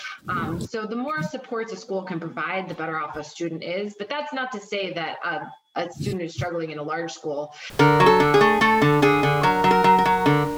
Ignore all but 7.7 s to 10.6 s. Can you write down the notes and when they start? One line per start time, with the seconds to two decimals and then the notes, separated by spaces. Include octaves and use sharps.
7.79 D3 A#4
8.00 F#3
8.06 A4
8.20 D3
8.34 G#4
8.41 A3
8.61 A3 A4
8.82 D3
9.02 D3 G#4
9.23 D3
9.43 F#3 A#4
9.64 F#3
9.71 A#4
9.84 F#3
9.98 A#4
10.05 F#3
10.26 D3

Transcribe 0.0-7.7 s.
Um, so the more supports a school can provide, the better off a student is. But that's not to say that a, a student who's struggling in a large school,